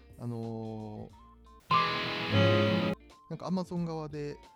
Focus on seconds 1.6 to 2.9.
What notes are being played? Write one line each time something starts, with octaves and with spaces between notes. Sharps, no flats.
E3 G#3 C6 D6
G#2 F3 C#4 G#4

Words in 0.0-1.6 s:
あのー